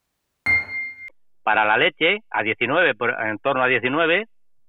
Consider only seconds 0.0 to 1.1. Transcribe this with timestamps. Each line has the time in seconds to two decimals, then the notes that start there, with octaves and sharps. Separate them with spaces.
0.46 C7